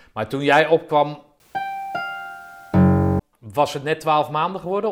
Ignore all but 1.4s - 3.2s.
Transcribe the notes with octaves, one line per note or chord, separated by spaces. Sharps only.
G5
F5
F#1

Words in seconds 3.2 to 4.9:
was het net 12 maanden geworden?